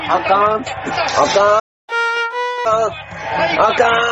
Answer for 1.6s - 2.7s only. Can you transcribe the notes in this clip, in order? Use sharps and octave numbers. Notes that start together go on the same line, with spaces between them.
A#4
B4